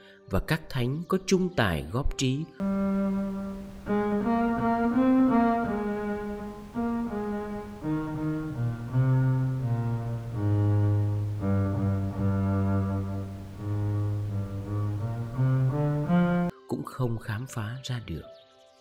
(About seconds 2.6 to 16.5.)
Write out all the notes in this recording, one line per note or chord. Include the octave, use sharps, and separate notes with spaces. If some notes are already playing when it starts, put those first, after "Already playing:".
Already playing: G3
G#3
A#3
A#3
C4
A#3
G#3
A#3
G#3
D#3
D#3
A#2
C3
A#2
G#2
G2
G2
G2
G#2
G2
G#2
A#2
C3
D3
F3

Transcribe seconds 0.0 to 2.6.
và các thánh có trung tài góp trí